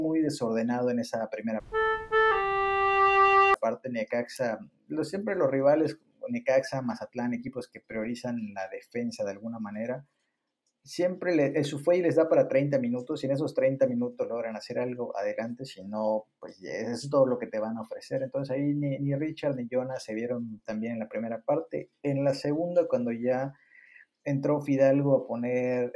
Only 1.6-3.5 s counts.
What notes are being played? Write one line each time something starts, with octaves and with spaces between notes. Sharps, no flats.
A4
A4
G4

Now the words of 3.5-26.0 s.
parte. Necaxa, lo, siempre los rivales, Necaxa, Mazatlán, equipos que priorizan la defensa de alguna manera siempre le, su y les da para 30 minutos y en esos 30 minutos logran hacer algo adelante, si no, pues es todo lo que te van a ofrecer. Entonces ahí ni, ni Richard ni Jonas se vieron también en la primera parte. En la segunda, cuando ya entró Fidalgo a poner